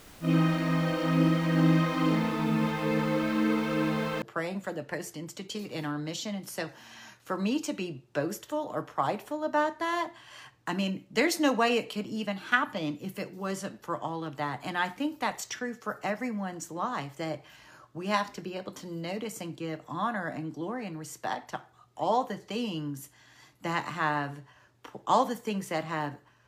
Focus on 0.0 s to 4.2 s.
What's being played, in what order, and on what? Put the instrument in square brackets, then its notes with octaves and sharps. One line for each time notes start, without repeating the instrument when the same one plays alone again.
[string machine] E3 C4 D#4 D#5
C5
D#3 A3 D#4 A4
C5